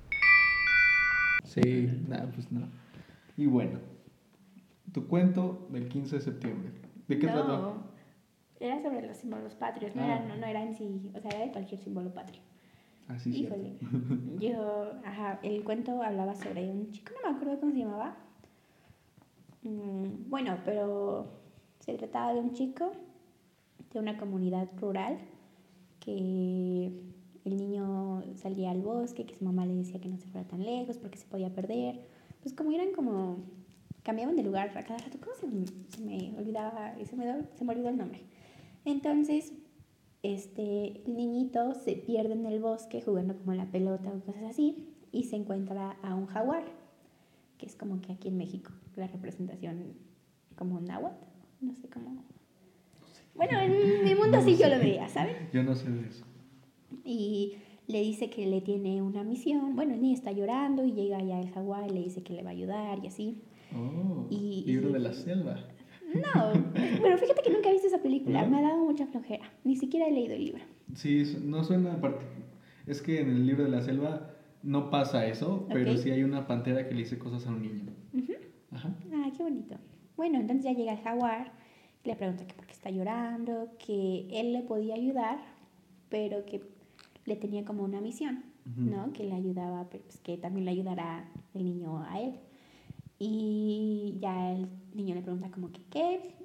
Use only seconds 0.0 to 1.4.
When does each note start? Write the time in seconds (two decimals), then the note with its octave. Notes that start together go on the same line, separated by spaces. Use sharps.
0.12 C#7
0.22 D6 B6 D7
0.67 F#6
1.11 D6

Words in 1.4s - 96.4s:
Sí, nada, pues no. Y bueno, tu cuento del 15 de septiembre. ¿De qué no, trató? era sobre los símbolos patrios, no, Ah. era, no, no era en sí, o sea, era de cualquier símbolo patrio. Así sí. Híjole. Yo, ajá, el cuento hablaba sobre un chico, no me acuerdo cómo se llamaba. Mm, bueno, pero se trataba de un chico de una comunidad rural que el niño salía al bosque, que su mamá le decía que no se fuera tan lejos porque se podía perder. Pues como eran como, cambiaban de lugar a cada rato, ¿cómo se, se me olvidaba? Se me, se me olvidó el nombre. Entonces, este, niñito se pierde en el bosque jugando como la pelota o cosas así y se encuentra a un jaguar, que es como que aquí en México la representación como un náhuatl, no sé cómo. Bueno, en mi mundo No sí yo lo veía, ¿saben? Yo no sé de eso. Y le dice que le tiene una misión. Bueno, el niño está llorando y llega ya el jaguar y le dice que le va a ayudar y así. Oh, Y- libro y- de la selva. No, pero fíjate que nunca he visto esa película, ¿No? me ha dado mucha flojera, ni siquiera he leído el libro. Sí, no suena. Es que en el libro de la selva no pasa eso, pero sí hay una pantera que le dice cosas a un niño. Ujú. Ajá. Ah, qué bonito. Bueno, entonces ya llega el jaguar, le pregunta que por qué está llorando, que él le podía ayudar, pero que le tenía como una misión. ¿no? Que le ayudaba, pero pues que también le ayudará el niño a él. Y ya el niño le pregunta como que qué.